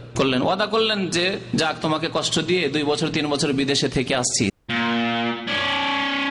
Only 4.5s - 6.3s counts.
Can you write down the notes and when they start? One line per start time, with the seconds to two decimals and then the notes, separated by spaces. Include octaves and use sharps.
4.70 A#2
5.47 C#4 D5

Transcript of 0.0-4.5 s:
করলেন। ওয়াদা করলেন যে, যাক, তোমাকে কষ্ট দিয়ে দুই বছর, তিন বছর বিদেশে থেকে আসছি।